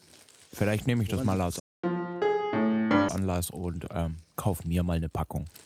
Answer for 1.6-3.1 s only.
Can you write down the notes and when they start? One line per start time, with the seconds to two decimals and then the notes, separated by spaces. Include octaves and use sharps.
1.83 F3
2.22 G#4
2.53 A2
2.91 G2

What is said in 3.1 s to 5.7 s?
Anlass und ähm, kauf mir mal eine Packung.